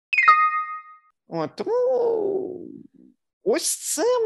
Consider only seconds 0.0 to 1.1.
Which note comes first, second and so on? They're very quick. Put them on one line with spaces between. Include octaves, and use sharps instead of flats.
D#7 C7 A#6 D#6